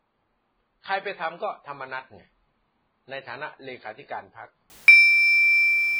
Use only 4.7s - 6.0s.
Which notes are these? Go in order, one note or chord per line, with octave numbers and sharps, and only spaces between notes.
D7